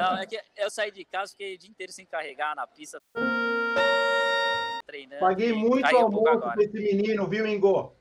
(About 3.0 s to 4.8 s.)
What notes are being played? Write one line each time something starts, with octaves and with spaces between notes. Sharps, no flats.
A#3 C4 A#4
C#5 A#5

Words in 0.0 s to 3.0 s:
Não, é que eu saí de casa, fiquei o dia inteiro sem carregar na pista,